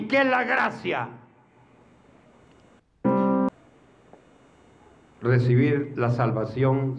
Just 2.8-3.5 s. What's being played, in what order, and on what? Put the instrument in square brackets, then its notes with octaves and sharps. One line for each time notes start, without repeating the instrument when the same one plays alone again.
[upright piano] G3 C4